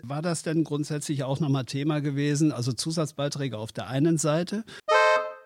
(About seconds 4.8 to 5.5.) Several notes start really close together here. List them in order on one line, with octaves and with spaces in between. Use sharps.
D#5 A4 C5